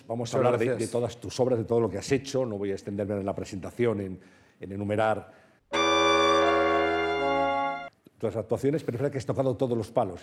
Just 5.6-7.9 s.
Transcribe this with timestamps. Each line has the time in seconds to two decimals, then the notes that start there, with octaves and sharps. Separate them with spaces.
5.73 E2 C#5 D6
6.45 F5
7.19 C#4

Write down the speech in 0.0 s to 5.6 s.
Vamos a Muchas hablar de, de todas tus obras, de todo lo que has hecho. No voy a extenderme en la presentación en, en enumerar